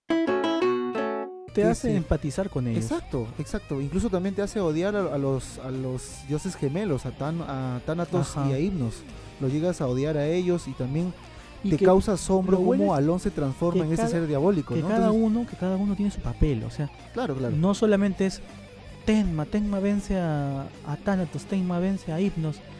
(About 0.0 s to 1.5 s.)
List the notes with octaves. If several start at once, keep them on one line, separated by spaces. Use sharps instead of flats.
E4
A3 C#4 F#4
E4
B2 F#4
A3 C#4